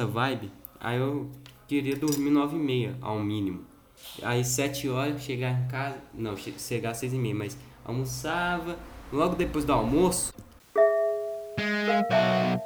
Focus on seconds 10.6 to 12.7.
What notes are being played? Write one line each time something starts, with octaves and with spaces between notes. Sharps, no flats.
G#4 E5
G#3
A#4 F5
B1 F#4 C#5 E5 A5